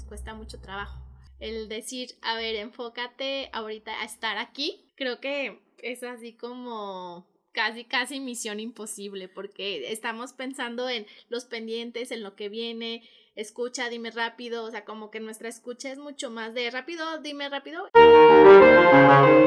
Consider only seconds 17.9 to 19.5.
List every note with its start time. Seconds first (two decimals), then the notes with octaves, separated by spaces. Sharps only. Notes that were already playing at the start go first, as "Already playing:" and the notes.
17.95 D#2 A#4
18.12 D#3
18.27 D#2
18.44 G3
18.59 D#2 C5
18.76 F3
18.91 C#3
19.08 C#3
19.24 D#3 C5